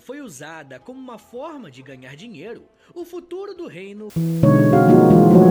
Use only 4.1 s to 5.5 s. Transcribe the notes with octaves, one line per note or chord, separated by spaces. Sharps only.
E3
B2 D3 G#3 D#4 C#5
C4 F#4 G#4 F5
F3 G3 A#3 D#4 F4 F#4
E3 G#3 F4
F3 F#3 A3 F#4 C#5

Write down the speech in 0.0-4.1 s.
foi usada como uma forma de ganhar dinheiro, o futuro do reino